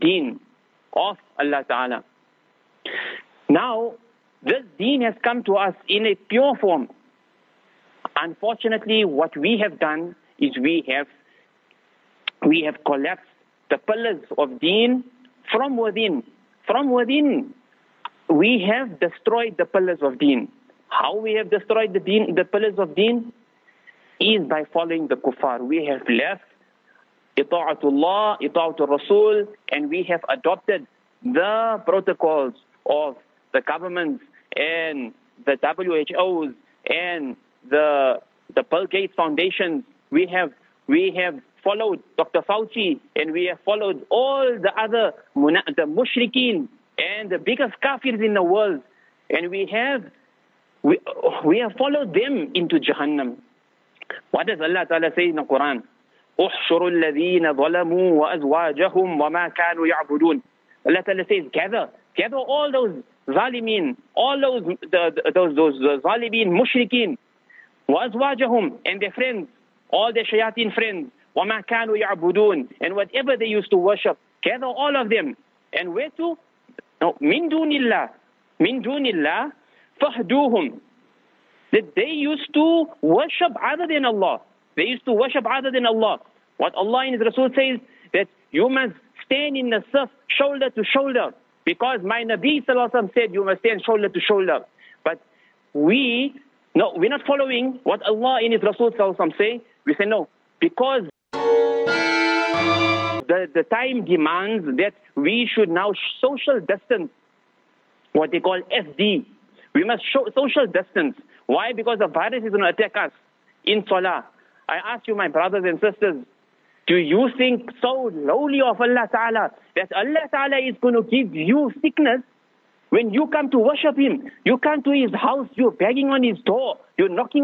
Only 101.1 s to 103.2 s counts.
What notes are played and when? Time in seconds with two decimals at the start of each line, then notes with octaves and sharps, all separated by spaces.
101.33 C#4 D4 F#4 A#4
101.87 E4 A4 G5 F6
102.53 G#2 F#3 F4 C#5 D6